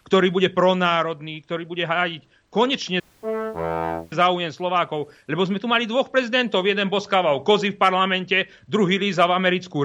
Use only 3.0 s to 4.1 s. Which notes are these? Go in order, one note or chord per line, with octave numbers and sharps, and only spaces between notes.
A3
E2